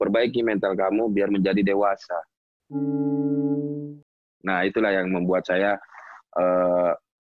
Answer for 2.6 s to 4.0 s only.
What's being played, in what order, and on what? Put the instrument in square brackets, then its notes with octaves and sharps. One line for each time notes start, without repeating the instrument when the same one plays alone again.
[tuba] D3 [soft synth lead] C#4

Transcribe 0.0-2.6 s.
Perbaiki mental kamu biar menjadi dewasa.